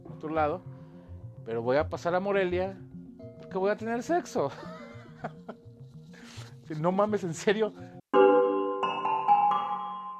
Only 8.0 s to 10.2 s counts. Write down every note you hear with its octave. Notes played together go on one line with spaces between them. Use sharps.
D4 G4 B4 C6 D6
A#5 C6
A5 B5
G#5 A#5
C6 D6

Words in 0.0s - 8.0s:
a otro lado, pero voy a pasar a Morelia porque voy a tener sexo. no mames, en serio.